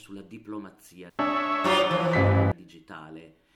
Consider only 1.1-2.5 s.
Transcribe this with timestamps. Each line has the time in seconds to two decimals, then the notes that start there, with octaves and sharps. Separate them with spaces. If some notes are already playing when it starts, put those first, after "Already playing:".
1.19 D4 C#5 E5 G#5 D#6
1.64 G2 F#3 F4
1.91 A#2 E3 F3
2.13 A1 G2 B6 C#7